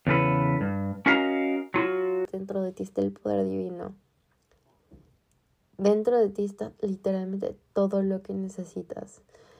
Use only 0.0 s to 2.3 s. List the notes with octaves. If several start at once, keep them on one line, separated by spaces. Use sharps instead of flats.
E2 C#3 A4 B4
G2
C#4 F#4 A#4 D#5 F5 A#5
F#3 F4 F#4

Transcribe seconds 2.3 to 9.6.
dentro de ti está el poder divino. Dentro de ti está literalmente todo lo que necesitas.